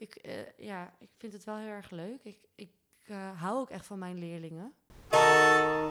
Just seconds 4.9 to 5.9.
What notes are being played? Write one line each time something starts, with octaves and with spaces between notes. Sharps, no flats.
D#3 D#4 F#4 A4 A#4 A5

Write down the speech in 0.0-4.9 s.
Ik, ja, ik vind het wel heel erg leuk. Ik, ik hou ook echt van mijn leerlingen.